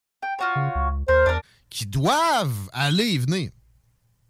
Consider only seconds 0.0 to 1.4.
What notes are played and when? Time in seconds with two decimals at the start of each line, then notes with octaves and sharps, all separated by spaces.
0.22 G5
0.39 F4 F#4 C#5
0.55 C#3
0.75 C#2
1.08 D#2 A#4 C5
1.26 E2 D4 A#4